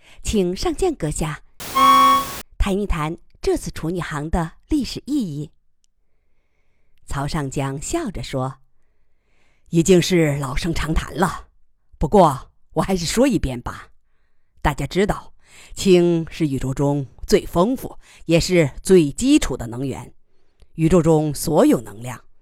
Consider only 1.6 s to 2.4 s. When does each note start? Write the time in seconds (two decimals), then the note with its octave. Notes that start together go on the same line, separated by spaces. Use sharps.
1.76 C4 C#6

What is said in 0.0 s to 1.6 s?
请上将阁下